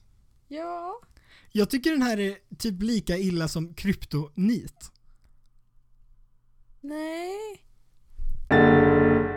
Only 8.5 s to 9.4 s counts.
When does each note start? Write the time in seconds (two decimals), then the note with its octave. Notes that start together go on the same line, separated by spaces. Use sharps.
8.51 F#1 D#2 D3 A6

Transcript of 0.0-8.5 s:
Ja. Jag tycker den här är typ lika illa som kryptonit. Nej.